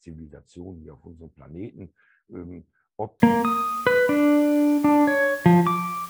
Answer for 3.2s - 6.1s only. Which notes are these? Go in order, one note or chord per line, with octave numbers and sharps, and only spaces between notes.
A#3
D#6
B4
D4
D4
C#5
F3
D6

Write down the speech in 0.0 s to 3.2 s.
Zivilisation hier auf unserem Planeten. Ähm, ob